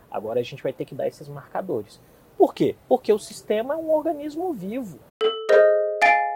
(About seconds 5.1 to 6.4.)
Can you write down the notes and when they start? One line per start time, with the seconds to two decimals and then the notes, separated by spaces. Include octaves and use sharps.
5.21 A4
5.49 G#4 A#4 C5 D#5
6.02 F5 G#5 A6 D7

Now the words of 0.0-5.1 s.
agora a gente vai ter que dar esses marcadores. Por quê? Porque o sistema é um organismo vivo.